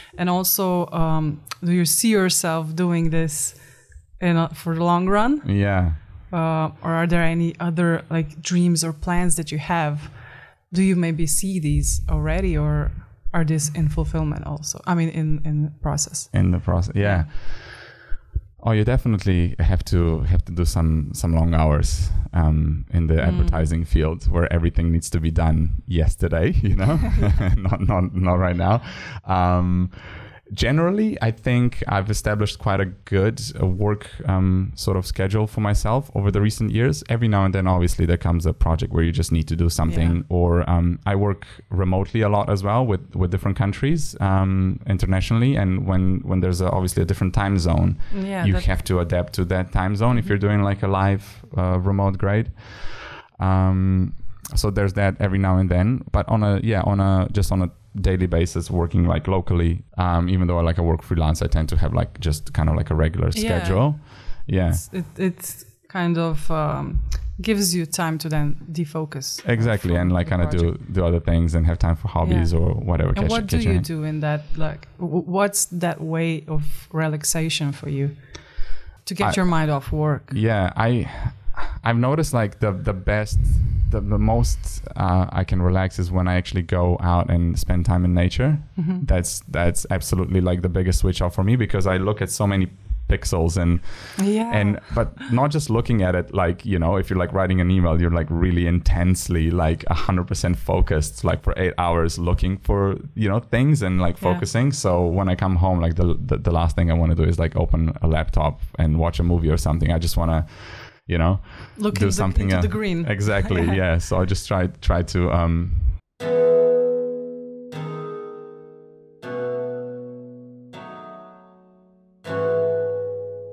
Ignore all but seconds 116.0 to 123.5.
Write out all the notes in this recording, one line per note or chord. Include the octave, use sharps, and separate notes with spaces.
E3 G#3 B3 E4 A4
D#3 G#3 D#4 A4
B2 A3 C#4 F#4 A4
F#3 A3 D#4
G#2 E3 A3 C#4 F#4